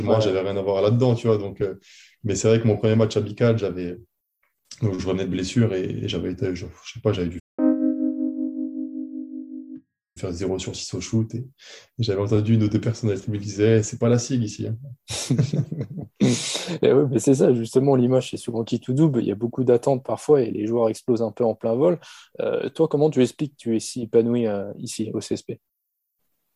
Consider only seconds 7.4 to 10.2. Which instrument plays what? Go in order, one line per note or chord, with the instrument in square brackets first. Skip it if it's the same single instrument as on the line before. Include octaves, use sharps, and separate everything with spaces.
[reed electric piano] C4 D#4